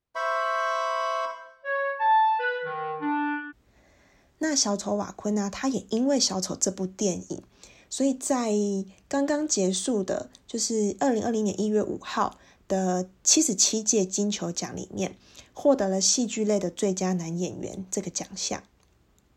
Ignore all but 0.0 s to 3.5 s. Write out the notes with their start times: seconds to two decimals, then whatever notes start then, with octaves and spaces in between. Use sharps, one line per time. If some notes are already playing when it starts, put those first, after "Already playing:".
0.15 C5 E5 B5 C#6
1.64 C#5
2.00 A5
2.39 B4
2.64 D#3
3.01 D4